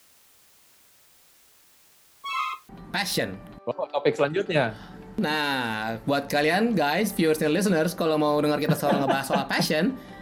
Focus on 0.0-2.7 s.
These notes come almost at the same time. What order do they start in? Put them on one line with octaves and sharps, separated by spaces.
C#6 E6 C6 D#6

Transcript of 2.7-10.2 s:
passion? Oh, topik selanjutnya. Nah, buat kalian guys, viewers dan listeners, kalau mau dengar kita soal ngebahas soal passion,